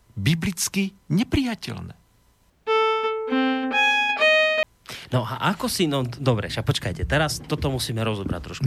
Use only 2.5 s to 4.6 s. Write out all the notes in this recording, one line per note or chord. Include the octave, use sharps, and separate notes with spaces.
A4
C4
G#5
D#5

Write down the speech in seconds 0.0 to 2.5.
biblicky nepriateľné.